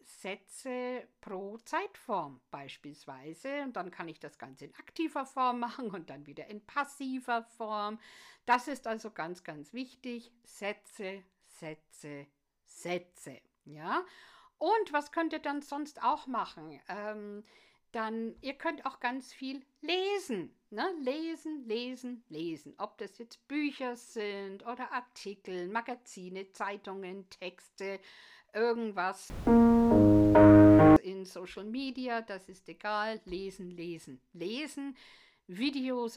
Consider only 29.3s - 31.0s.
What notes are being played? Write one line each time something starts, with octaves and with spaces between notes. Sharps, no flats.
A#3
G#2
G#2
D#3